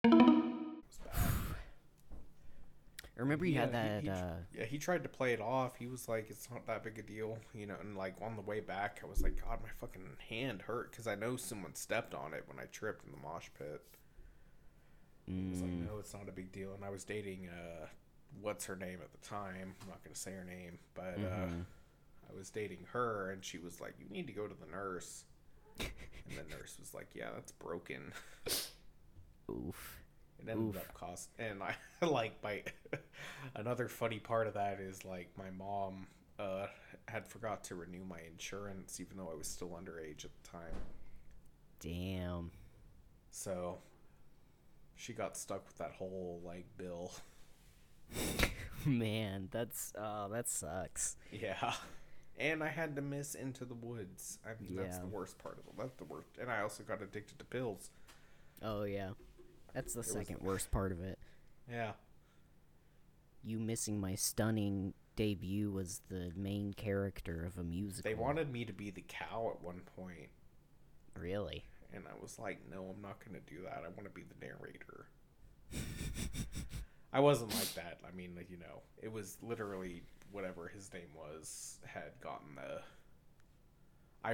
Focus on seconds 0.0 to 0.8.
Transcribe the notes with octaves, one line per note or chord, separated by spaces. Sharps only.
A#3
E4
B3
D#4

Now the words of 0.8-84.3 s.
was bad. I remember you had that. he- he- uh, yeah, he tried to play it off. He was like, "It's not that big a deal," you know. And like on the way back, I was like, "God, my fucking hand hurt," because I know someone stepped on it when I tripped in the mosh pit. I was like, Mm. no, it's not a big deal. And I was dating, uh, what's her name at the time? I'm not going to say her name, but uh, Mhm. I was dating her, and she was like, you need to go to the nurse. and the nurse was like, yeah, that's broken. Oof. It ended Oof. up cost, and I like my another funny part of that is like my mom uh, had forgot to renew my insurance, even though I was still underage at the time. Damn. So she got stuck with that whole like bill. Man, that's oh, that sucks. Yeah. And I had to miss Into the Woods. I mean, that's Yeah. the worst part of it. That's the worst. And I also got addicted to pills. Oh yeah, that's the second worst part of it. Yeah. You missing my stunning debut was the main character of a musical. They wanted me to be the cow at one point, really. and I was like, no, I'm not going to do that. I want to be the narrator. I wasn't like that. I mean, like, you know, it was literally whatever his name was had gotten the. I